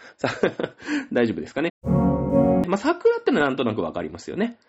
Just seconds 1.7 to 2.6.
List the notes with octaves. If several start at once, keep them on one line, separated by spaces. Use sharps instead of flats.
D2 C#3 F#3 A#3 C#4
F#3 A#3 C#4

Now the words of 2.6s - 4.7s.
まあ、桜ってのはなんとなくわかりますよね。